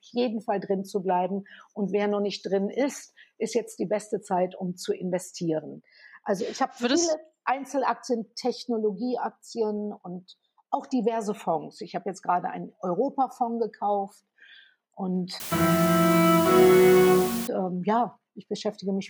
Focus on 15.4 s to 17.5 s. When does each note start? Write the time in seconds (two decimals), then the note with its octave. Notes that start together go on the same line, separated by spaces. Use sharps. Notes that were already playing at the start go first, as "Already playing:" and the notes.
15.52 F#2 A2 E3 F3 E4
16.46 D#2 D3 F#3 A#3 B3 F#4 E5